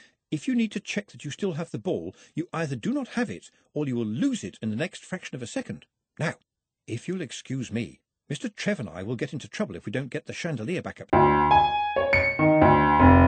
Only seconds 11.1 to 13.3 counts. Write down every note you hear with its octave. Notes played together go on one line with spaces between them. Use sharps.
D2
G#5
C#5
C#7
D#3
D2
F1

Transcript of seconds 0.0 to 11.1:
if you need to check that you still have the ball, you either do not have it, or you will lose it in the next fraction of a second. Now, if you'll excuse me, Mr. Trev and I will get into trouble if we don't get the chandelier back up